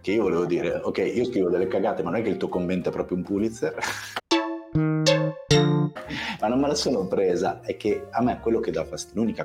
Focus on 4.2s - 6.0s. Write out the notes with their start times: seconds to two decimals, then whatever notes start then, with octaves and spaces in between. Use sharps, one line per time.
4.31 E4 C#5 A5
4.75 D#3
5.06 C5 C#5 A5
5.51 D3 F3 A4 F5 A#6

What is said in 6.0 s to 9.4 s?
ma non me la sono presa, è che a me quello che dà fastidio, l'unica